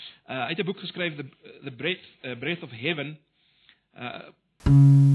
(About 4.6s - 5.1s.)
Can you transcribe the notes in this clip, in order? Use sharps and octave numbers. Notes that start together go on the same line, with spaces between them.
C#3